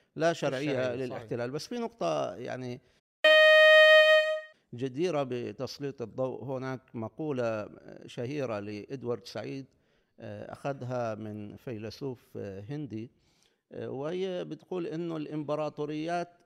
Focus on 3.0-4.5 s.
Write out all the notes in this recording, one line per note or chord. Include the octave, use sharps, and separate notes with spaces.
D#5